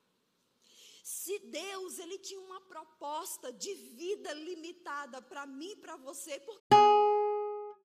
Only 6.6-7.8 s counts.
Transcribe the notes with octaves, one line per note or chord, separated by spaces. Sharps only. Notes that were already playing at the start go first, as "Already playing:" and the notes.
G#4